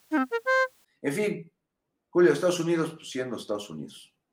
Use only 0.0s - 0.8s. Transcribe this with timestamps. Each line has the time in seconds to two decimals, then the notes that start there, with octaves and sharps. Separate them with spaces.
0.12 D#4
0.17 C4
0.31 A#4
0.46 C5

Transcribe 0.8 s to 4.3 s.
En fin, Julio, Estados Unidos, pues siendo Estados Unidos.